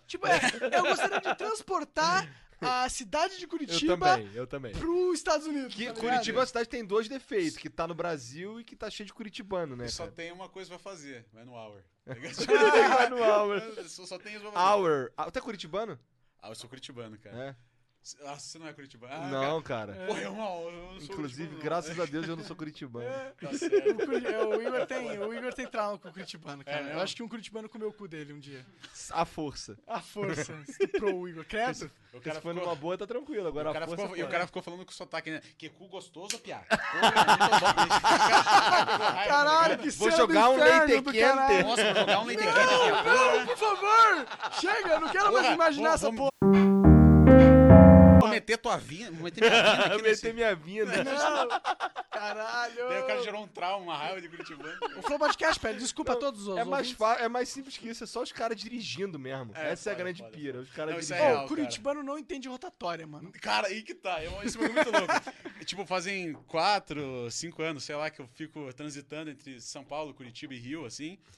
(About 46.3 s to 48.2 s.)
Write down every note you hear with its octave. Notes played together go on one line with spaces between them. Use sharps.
G3
D#2
C4
F#2